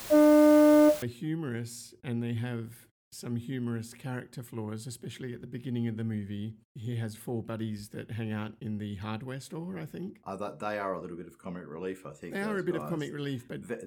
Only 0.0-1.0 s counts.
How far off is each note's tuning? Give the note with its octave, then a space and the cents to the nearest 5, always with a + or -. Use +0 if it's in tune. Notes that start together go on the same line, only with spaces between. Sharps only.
D4 +40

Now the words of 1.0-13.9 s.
are humorous, and they have some humorous character flaws, especially at the beginning of the movie. He has four buddies that hang out in the hardware store, I think. Uh, that they are a little bit of comic relief, I think. They are a bit of comic relief, but Ve-